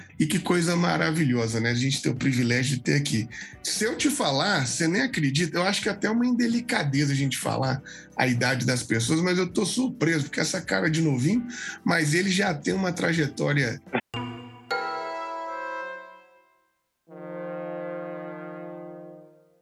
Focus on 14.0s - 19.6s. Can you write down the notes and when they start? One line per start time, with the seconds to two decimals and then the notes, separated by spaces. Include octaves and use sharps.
14.14 A#2 B3 F7
14.71 F#3 E4 G#4 A#4 B4 E5 G5 F6
15.47 C5
17.09 D#3 F3